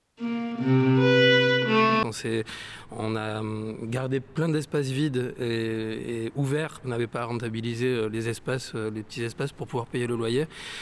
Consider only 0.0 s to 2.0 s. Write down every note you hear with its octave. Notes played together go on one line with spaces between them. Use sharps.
A#3
C3
B4
A3